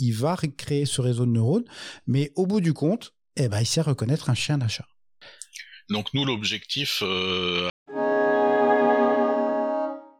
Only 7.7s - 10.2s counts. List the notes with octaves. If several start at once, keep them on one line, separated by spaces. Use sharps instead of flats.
B3 C#4 D#4 G#4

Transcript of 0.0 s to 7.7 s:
il, va créer ce réseau de neurones mais au bout du compte eh ben il sait reconnaître un chien d'un chat. Donc nous l'objectif euh,